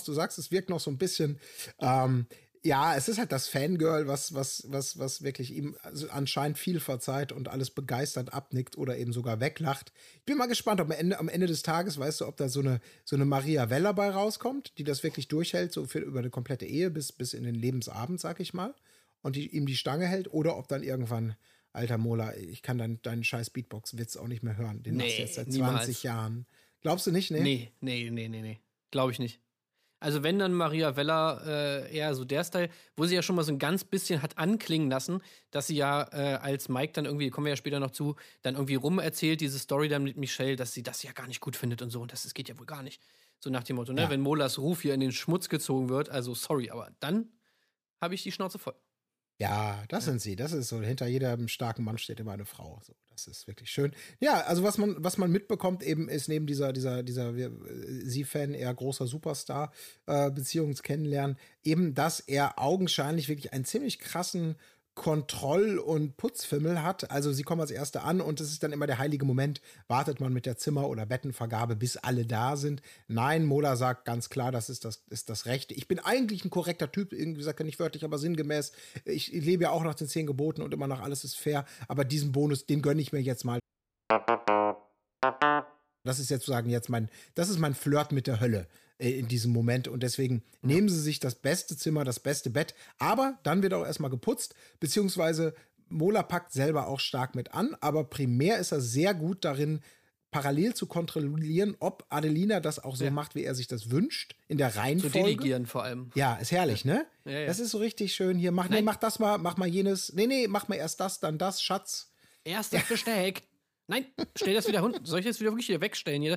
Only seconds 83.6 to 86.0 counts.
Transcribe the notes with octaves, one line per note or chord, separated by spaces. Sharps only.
A2
A#2
G#2
C3
D3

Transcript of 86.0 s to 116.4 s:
Das ist jetzt sozusagen jetzt mein, das ist mein Flirt mit der Hölle äh, in diesem Moment. Und deswegen nehmen sie sich das beste Zimmer, das beste Bett. Aber dann wird auch erstmal geputzt, beziehungsweise Mola packt selber auch stark mit an, aber primär ist er sehr gut darin, parallel zu kontrollieren, ob Adelina das auch so Ja. macht, wie er sich das wünscht, in der Zu Reihenfolge. delegieren vor allem. Ja, ist herrlich, ne? Ja, ja. Das ist so richtig schön hier. Mach, nee, mach das mal, mach mal jenes. Nee, nee, mach mal erst das, dann das, Schatz. Erst das Besteck. Nein, stell das wieder runter. Soll ich das wieder wirklich hier wegstellen?